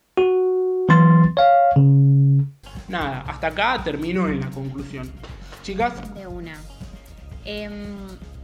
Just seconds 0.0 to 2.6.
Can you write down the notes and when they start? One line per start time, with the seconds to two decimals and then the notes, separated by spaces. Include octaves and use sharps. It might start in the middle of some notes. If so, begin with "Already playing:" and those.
0.17 F#4
0.89 E3 F#3 B3 C6 A6
1.37 C#5 F5
1.76 C#3